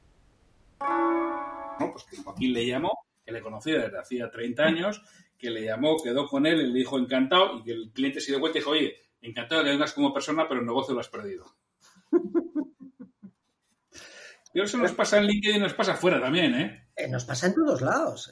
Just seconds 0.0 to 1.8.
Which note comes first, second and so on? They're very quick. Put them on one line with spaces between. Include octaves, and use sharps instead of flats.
C#4 C#5 E4 D4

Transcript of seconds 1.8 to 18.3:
¿no? Pues que Joaquín le llamó que le conocía desde hacía 30 años, que le llamó, quedó con él, y le dijo encantado y que el cliente se dio cuenta y dijo, oye, encantado que vengas como persona, pero el negocio lo has perdido. Y eso nos pasa en LinkedIn y nos pasa afuera también, ¿eh? ¿eh? Nos pasa en todos lados.